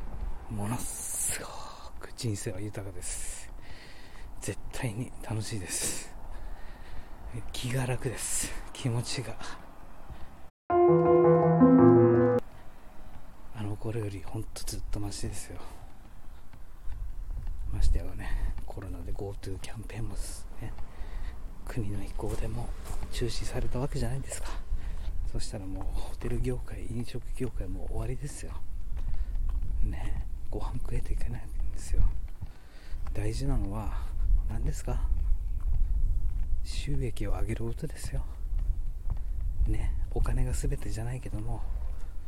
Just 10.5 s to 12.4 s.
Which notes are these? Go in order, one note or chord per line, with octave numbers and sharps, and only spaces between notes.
F4
E3
F4
E3
E3
C4
A#2
B3
B3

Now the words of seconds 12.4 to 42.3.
あの頃よりほんとずっとマシですよ。ましてやね、コロナで GoTo キャンペーンも ね、国の意向でも中止されたわけじゃないですか。そしたらもうホテル業界、飲食業界も終わりですよ。ねご飯食えていけないんですよ大事なのは何ですか？収益を上げることですよねお金が全てじゃないけども